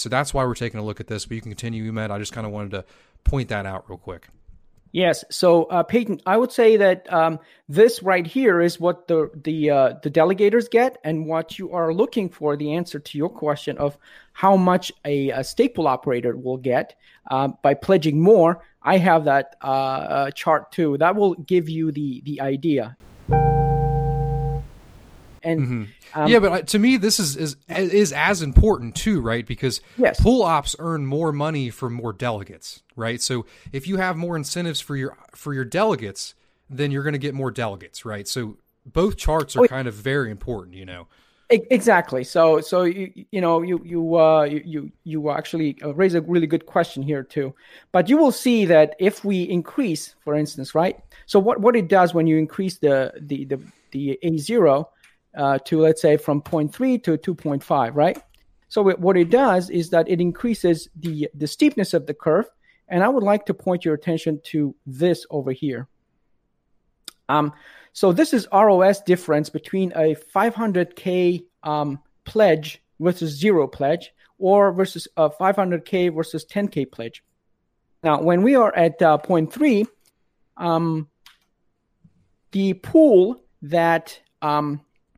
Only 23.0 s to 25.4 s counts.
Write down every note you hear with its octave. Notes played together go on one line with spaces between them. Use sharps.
A1 C#3 A#4 G5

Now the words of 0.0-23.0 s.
So that's why we're taking a look at this. But you can continue, Umed. I just kind of wanted to point that out real quick. Yes. So, uh, Peyton, I would say that um, this right here is what the the uh, the delegators get, and what you are looking for the answer to your question of how much a, a stake pool operator will get uh, by pledging more. I have that uh, uh, chart too. That will give you the the idea.